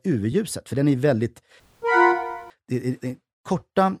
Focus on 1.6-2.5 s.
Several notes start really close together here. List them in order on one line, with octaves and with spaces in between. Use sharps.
A#4 B5 F#5 F4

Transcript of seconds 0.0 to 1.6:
UV-ljuset, för den är väldigt